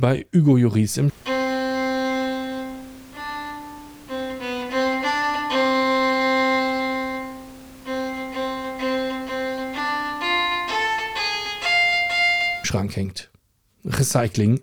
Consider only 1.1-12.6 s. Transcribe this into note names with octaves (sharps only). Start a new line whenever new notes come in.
C4
D4
C4
B3
C4
D4
C4
C4
C4
C4
C4
D4
F4
A4
G#4
F5
F5